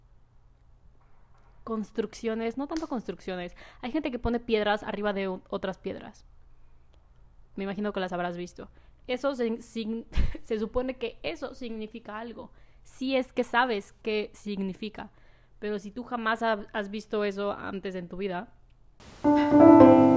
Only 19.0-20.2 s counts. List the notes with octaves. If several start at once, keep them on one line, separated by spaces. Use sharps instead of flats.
D4
D4
E4
D4
C4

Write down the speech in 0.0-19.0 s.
construcciones, no tanto construcciones. Hay gente que pone piedras arriba de otras piedras. Me imagino que las habrás visto. Eso se, se supone que eso significa algo. Si es que sabes qué significa. Pero si tú jamás has visto eso antes en tu vida,